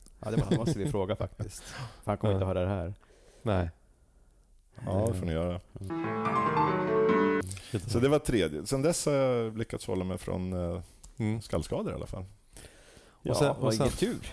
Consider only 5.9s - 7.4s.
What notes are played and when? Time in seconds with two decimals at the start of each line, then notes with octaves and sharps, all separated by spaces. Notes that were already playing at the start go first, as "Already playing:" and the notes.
Already playing: E3
6.04 A2
6.25 C2 D6
6.36 C6
6.46 D#3
6.57 A5
6.67 F#3
6.87 A3
7.09 G2